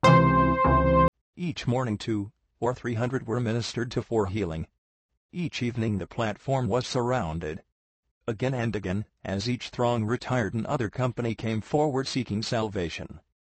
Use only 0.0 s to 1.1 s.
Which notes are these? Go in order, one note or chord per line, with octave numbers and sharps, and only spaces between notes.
C#2 C3 E3 C5
C#2 C3 E3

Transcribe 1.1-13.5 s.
each morning two or three hundred were ministered to for healing. Each evening the platform was surrounded. Again and again, as each throng retired another company came forward seeking salvation.